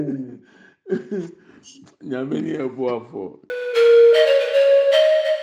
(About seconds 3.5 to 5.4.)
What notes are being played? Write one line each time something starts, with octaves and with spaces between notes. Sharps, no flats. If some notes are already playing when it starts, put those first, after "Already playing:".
Already playing: B4
A#4
D#5
C#5
B4
C#5
D#5
D#5